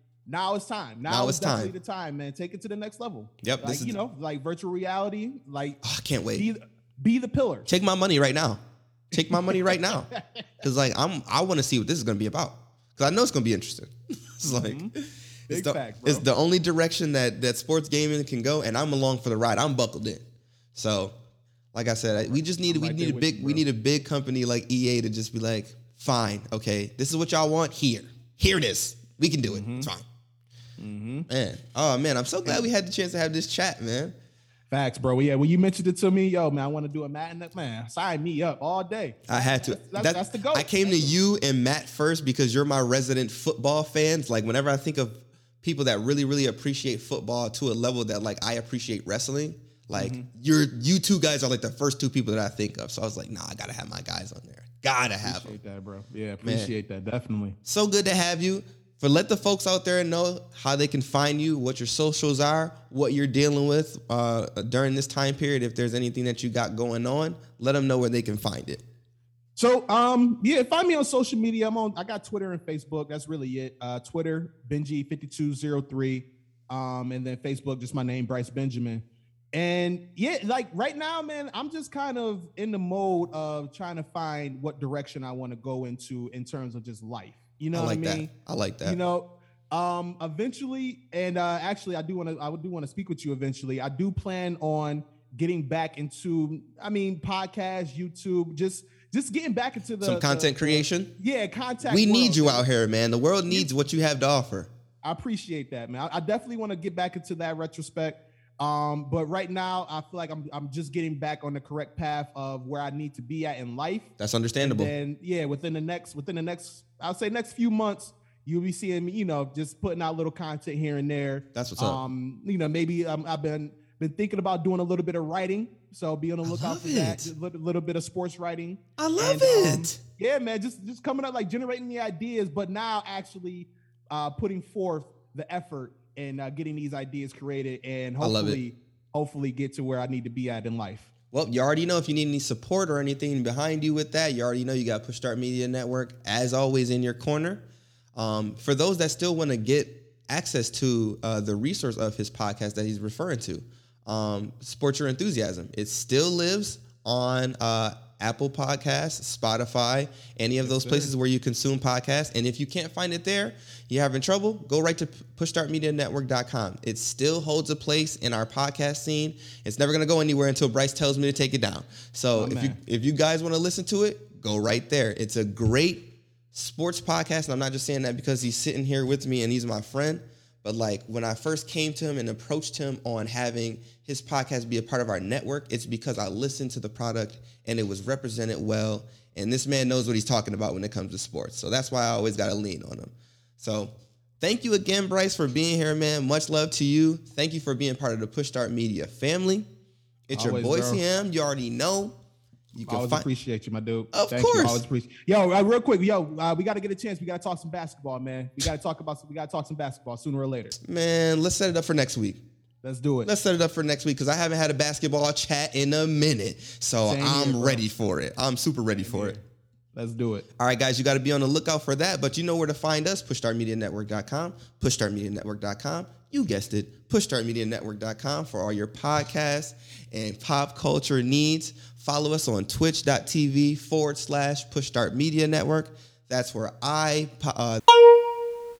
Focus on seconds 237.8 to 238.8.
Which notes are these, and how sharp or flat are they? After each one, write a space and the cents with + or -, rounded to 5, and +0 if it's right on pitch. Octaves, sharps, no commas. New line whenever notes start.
A#4 +20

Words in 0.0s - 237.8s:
now it's time. Now, Now it's time. definitely the time, man. Take it to the next level. Yep, Like this is- you know, like virtual reality. Like Oh, I can't wait. be be the pillar. Take my money right now. Take my money right now. Because like I'm, I want to see what this is going to be about. Because I know it's going to be interesting. it's like it's Mm-hmm. Big the, fact, bro. it's the only direction that that sports gaming can go, and I'm along for the ride. I'm buckled in. So, like I said, I- we just need I'm we right need a big you, we need a big company like EA to just be like, fine, okay, this is what y'all want. Here, here it is. We can do it. Mm-hmm. It's fine. Man, oh man, I'm so glad we had the chance to have this chat, man. Facts, bro. Yeah, when you mentioned it to me, yo, man, I want to do a Madden. Man, sign me up all day. I had to. That's, that's, That- that's the goal. I came to you and Matt first because you're my resident football fans. Like whenever I think of people that really, really appreciate football to a level that like I appreciate wrestling, like Mm-hmm. you're you two guys are like the first two people that I think of. So I was like, nah, I gotta have my guys on there. Gotta have them. Appreciate that, bro. Yeah, appreciate that. Definitely. So good to have you. For let the folks out there know how they can find you, what your socials are, what you're dealing with uh, during this time period. If there's anything that you got going on, let them know where they can find it. So, um, yeah, find me on social media. I'm on. I got Twitter and Facebook. That's really it. Uh, Twitter Benji fifty two zero three, um, and then Facebook just my name Bryce Benjamin. And yeah, like right now, man, I'm just kind of in the mode of trying to find what direction I want to go into in terms of just life. You know I like what I mean? that. I like that. You know, um, eventually, and uh, actually, I do want to. I would do want to speak with you eventually. I do plan on getting back into. I mean, podcast, YouTube, just just getting back into the Some content the- creation. yeah, contact. We need you out here, man. The world needs what you have to offer. I appreciate that, man. I, I definitely want to get back into that retrospect. Um, but right now, I feel like I'm I'm just getting back on the correct path of where I need to be at in life. That's understandable. And then, yeah, within the next within the next I'll say next few months, you'll be seeing me, you know, just putting out little content here and there. That's what's up. Um, you know, maybe um, I've been been thinking about doing a little bit of writing, so be on the lookout for that. it. A little, little bit of sports writing. I love And, um, it. yeah, man, just just coming up like generating the ideas, but now actually uh, putting forth the effort and uh, getting these ideas created, and hopefully, hopefully get to where I need to be at in life. Well, you already know if you need any support or anything behind you with that, you already know you got Push Start Media Network, as always, in your corner. Um, for those that still want to get access to uh, the resource of his podcast that he's referring to, um, Sports Your Enthusiasm, it still lives on uh, Apple Podcasts, Spotify, any of those places where you consume podcasts. And if you can't find it there, you're having trouble, go right to pushstartmedianetwork.com. It still holds a place in our podcast scene. It's never going to go anywhere until Bryce tells me to take it down. So Oh, if you if you guys want to listen to it, go right there. It's a great sports podcast, and I'm not just saying that because he's sitting here with me and he's my friend. But like when I first came to him and approached him on having his podcast be a part of our network, it's because I listened to the product and it was represented well. And this man knows what he's talking about when it comes to sports. So that's why I always got to lean on him. So thank you again, Bryce, for being here, man. Much love to you. Thank you for being part of the Push Start Media family. It's Always, your boy. CM. You already know. You I always find appreciate you, my dude. Of Thank course. You. I always appreciate. Yo, uh, real quick, yo, uh, we got to get a chance. We got to talk some basketball, man. We got to talk about. We got to talk some basketball sooner or later. man. Let's set it up for next week. Let's do it. Let's set it up for next week because I haven't had a basketball chat in a minute. So Same I'm bro. ready for it. I'm super ready for it. Let's do it. All right, guys, you got to be on the lookout for that. But you know where to find us pushstartmedianetwork.com, pushstartmedianetwork.com. You guessed it, pushstartmedianetwork.com for all your podcasts and pop culture needs. Follow us on twitch.tv forward slash push start media network. That's where I uh,